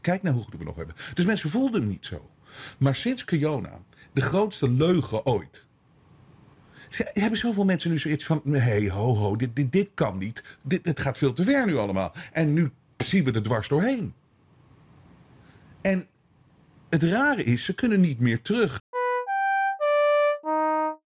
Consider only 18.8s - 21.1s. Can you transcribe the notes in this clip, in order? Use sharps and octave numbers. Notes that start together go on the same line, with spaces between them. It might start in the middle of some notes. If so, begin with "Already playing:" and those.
B4
G5
D5
D#4